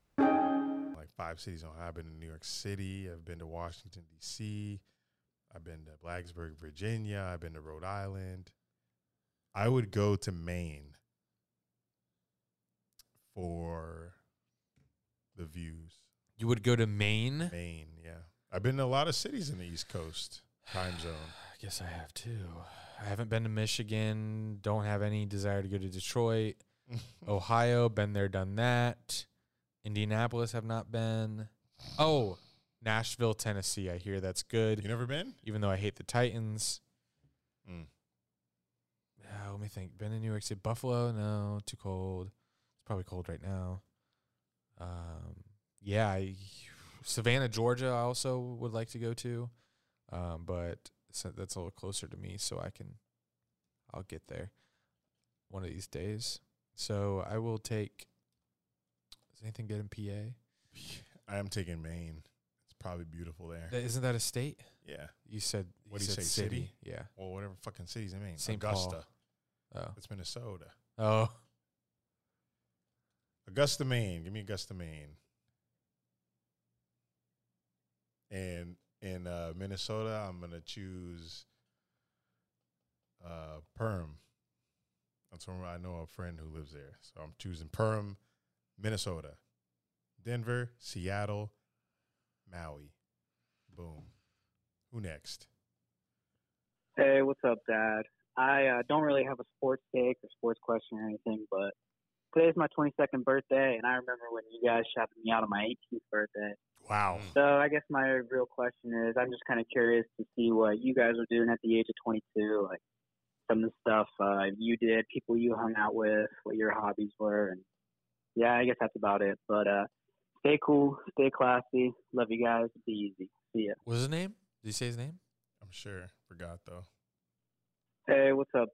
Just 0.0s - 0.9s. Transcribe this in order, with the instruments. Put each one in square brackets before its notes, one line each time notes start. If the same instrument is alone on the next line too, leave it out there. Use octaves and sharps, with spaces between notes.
[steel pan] C#4 D#4 G#4 D#5 G5